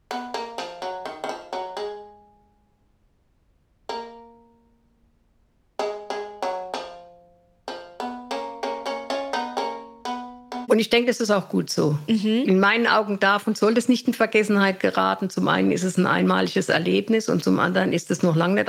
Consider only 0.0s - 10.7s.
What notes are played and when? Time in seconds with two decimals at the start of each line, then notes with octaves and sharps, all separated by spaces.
0.11 B3
0.34 A#3
0.58 F3
0.82 F#3
1.05 D#3
1.24 D#3
1.29 F3
1.53 F#3
1.77 G#3
3.89 A#3
5.79 G#3
6.10 G#3
6.42 F#3
6.74 F3
7.68 F3
8.00 B3
8.31 A#3 C#4
8.63 A#3 C#4
8.86 A#3 C#4
9.10 C#4 F4
9.33 B3 D#4
9.57 A#3 C#4
10.05 B3
10.52 B3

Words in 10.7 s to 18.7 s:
Und ich denke, das ist auch gut so. Mhm. In meinen Augen darf und soll das nicht in Vergessenheit geraten. Zum einen ist es ein einmaliges Erlebnis und zum anderen ist es noch lange nicht